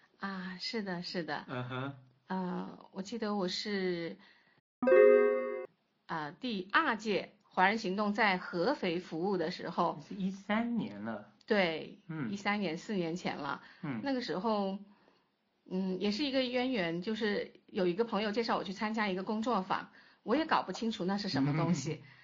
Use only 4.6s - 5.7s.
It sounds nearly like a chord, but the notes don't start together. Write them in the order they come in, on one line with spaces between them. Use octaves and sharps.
B3 C5 F#4 G#4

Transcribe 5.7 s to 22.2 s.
啊、呃、第二届华人行动在合肥服务的时候，是一三年了。对，嗯，一三年四年前了。嗯。那个时候，嗯，也是一个渊源，就是有一个朋友介绍我去参加一个工作坊，我也搞不清楚那是什么东西，嗯、